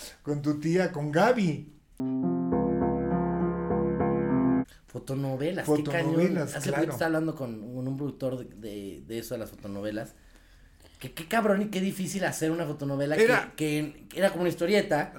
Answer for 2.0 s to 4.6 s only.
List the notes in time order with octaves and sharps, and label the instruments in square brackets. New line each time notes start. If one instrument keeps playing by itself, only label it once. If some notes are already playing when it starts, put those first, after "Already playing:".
Already playing: [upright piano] C3
F3
C#2
C#2
F3
F3
C#2
C#2
C3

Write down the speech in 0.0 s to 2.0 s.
con tu tía, con Gaby.